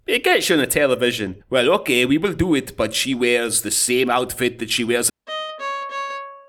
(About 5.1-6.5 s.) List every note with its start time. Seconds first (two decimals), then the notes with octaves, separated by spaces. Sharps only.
5.28 D#5
5.60 C#5
5.91 C#5